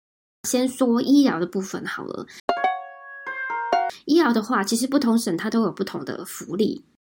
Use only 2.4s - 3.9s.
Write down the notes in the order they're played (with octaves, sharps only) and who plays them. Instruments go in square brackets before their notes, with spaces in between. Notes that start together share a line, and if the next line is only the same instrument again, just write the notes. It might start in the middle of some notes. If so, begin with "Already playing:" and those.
[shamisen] F5
[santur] C#5
[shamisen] F#5
[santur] C5
A#4
[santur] F#4 [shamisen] F5